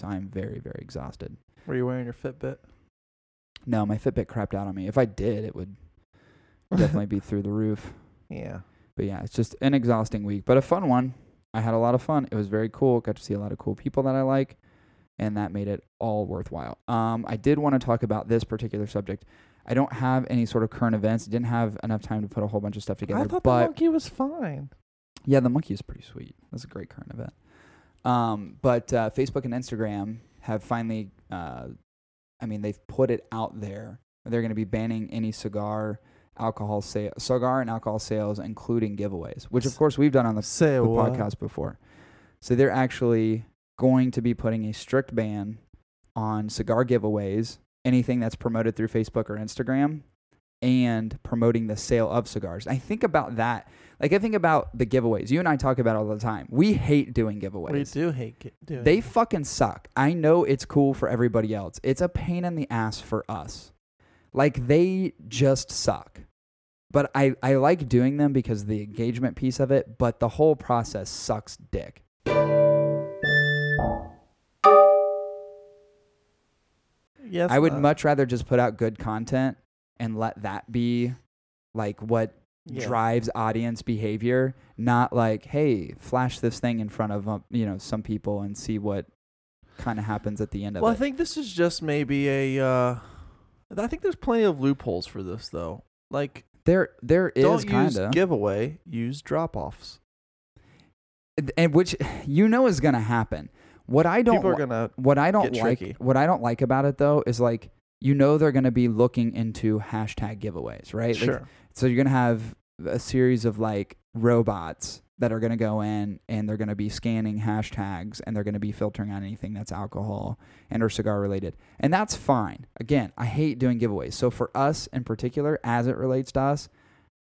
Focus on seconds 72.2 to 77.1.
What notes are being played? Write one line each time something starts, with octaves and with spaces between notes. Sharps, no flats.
A2 D3 G4 B4 D5
D3 A6
E1 A1 E2
G#4 D5 G5 D6 D#6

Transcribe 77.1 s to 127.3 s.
Yes, I would uh, much rather just put out good content and let that be like what yeah. drives audience behavior, not like, hey, flash this thing in front of um, you know some people and see what kind of happens at the end of Well, it. Well, I think this is just maybe a. Uh, I think there's plenty of loopholes for this though. Like, there there is kind of giveaway. Use drop offs. and which you know is going to happen. What I don't People are gonna. what I don't like tricky. what I don't like about it though is like you know they're going to be looking into hashtag giveaways, right? Like, Sure. So you're going to have a series of like robots that are going to go in and they're going to be scanning hashtags and they're going to be filtering on anything that's alcohol and or cigar related. And that's fine. Again, I hate doing giveaways. So for us in particular as it relates to us,